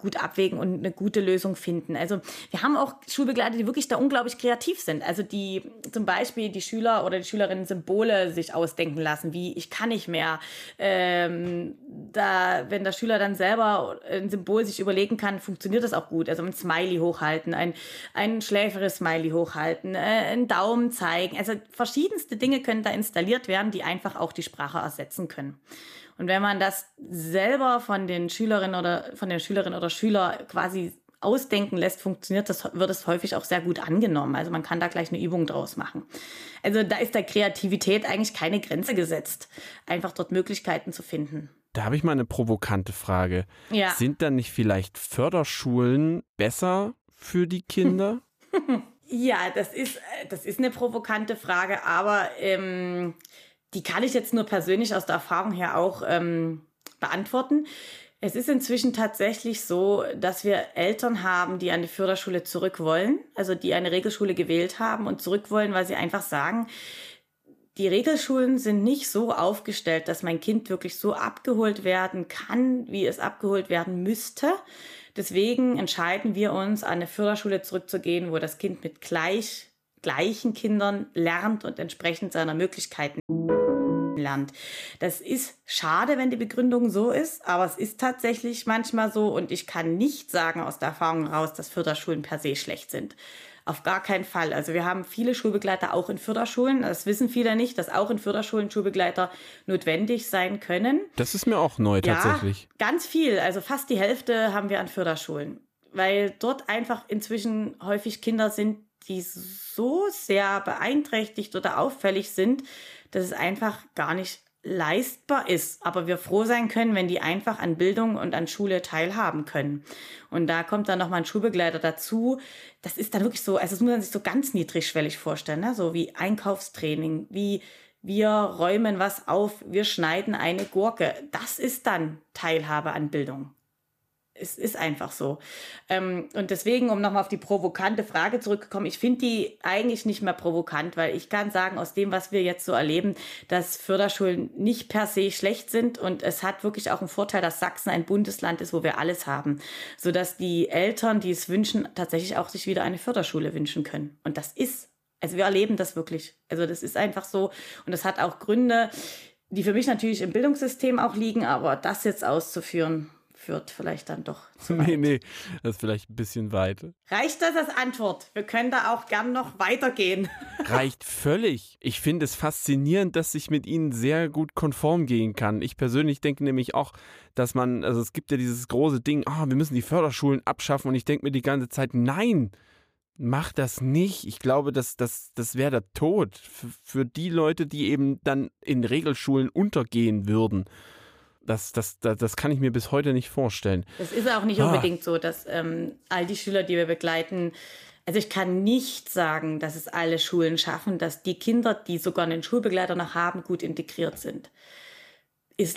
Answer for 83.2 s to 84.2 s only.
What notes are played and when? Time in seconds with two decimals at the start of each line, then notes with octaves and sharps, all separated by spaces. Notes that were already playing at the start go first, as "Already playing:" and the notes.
83.29 E3
83.48 G#3 B4
83.67 C#4
83.87 E3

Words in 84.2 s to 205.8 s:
lernt. Das ist schade, wenn die Begründung so ist, aber es ist tatsächlich manchmal so und ich kann nicht sagen aus der Erfahrung heraus, dass Förderschulen per se schlecht sind. Auf gar keinen Fall. Also wir haben viele Schulbegleiter auch in Förderschulen. Das wissen viele nicht, dass auch in Förderschulen Schulbegleiter notwendig sein können. Das ist mir auch neu tatsächlich. Ja, ganz viel. Also fast die Hälfte haben wir an Förderschulen weil dort einfach inzwischen häufig Kinder sind, die so sehr beeinträchtigt oder auffällig sind, dass es einfach gar nicht leistbar ist, aber wir froh sein können, wenn die einfach an Bildung und an Schule teilhaben können. Und da kommt dann nochmal ein Schulbegleiter dazu. Das ist dann wirklich so, also das muss man sich so ganz niedrigschwellig vorstellen, ne? so wie Einkaufstraining, wie wir räumen was auf, wir schneiden eine Gurke. Das ist dann Teilhabe an Bildung es ist einfach so. Ähm, und deswegen, um nochmal auf die provokante Frage zurückzukommen, ich finde die eigentlich nicht mehr provokant, weil ich kann sagen, aus dem, was wir jetzt so erleben, dass Förderschulen nicht per se schlecht sind und es hat wirklich auch einen Vorteil, dass Sachsen ein Bundesland ist, wo wir alles haben, sodass die Eltern, die es wünschen, tatsächlich auch sich wieder eine Förderschule wünschen können. Und das ist, also wir erleben das wirklich. Also das ist einfach so und das hat auch Gründe, die für mich natürlich im Bildungssystem auch liegen, aber das jetzt auszuführen, führt vielleicht dann doch zu weit. Nee, nee, das ist vielleicht ein bisschen weit. Reicht das als Antwort? Wir können da auch gern noch weitergehen. Reicht völlig. Ich finde es faszinierend, dass ich mit ihnen sehr gut konform gehen kann. Ich persönlich denke nämlich auch, dass man, also es gibt ja dieses große Ding, oh, wir müssen die Förderschulen abschaffen und ich denke mir die ganze Zeit, nein, mach das nicht. Ich glaube, das, das, das wäre der Tod für, für die Leute, die eben dann in Regelschulen untergehen würden. Das, das, das, das kann ich mir bis heute nicht vorstellen. Es ist auch nicht ah. unbedingt so, dass ähm, all die Schüler, die wir begleiten, also ich kann nicht sagen, dass es alle Schulen schaffen, dass die Kinder, die sogar einen Schulbegleiter noch haben, gut integriert sind. Ist